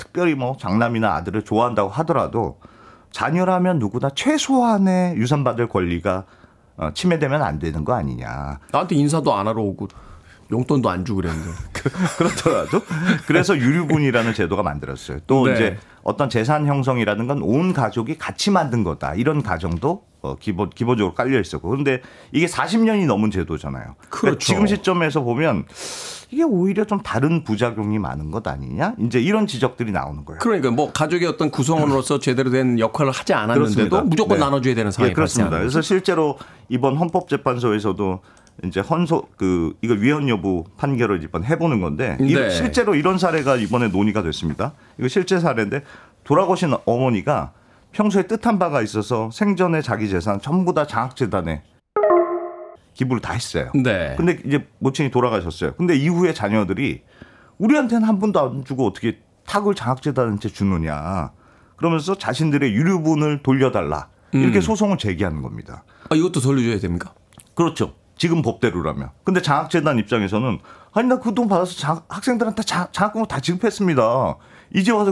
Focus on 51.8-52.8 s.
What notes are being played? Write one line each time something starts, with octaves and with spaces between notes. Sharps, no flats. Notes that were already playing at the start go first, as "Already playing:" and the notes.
G#4
D#5
F4
E5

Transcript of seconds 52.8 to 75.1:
기부를 다 했어요. 네. 근데 이제 모친이 돌아가셨어요. 근데 이후에 자녀들이 우리한테는 한 푼도 안 주고 어떻게 탁을 장학재단한테 주느냐. 그러면서 자신들의 유류분을 돌려달라. 이렇게 음. 소송을 제기하는 겁니다. 아, 이것도 돌려줘야 됩니까? 그렇죠. 지금 법대로라면. 근데 장학재단 입장에서는 아니 나그돈 받아서 장- 학생들한테 장, 장학금을 다 지급했습니다. 이제 와서